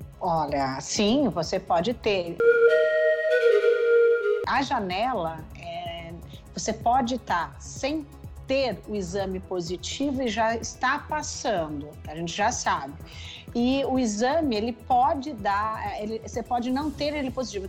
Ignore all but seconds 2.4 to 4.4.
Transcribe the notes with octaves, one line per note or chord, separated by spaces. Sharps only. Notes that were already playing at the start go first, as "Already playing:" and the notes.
Already playing: A#4
D#5
B4
A#4
G#4
A#4
G#4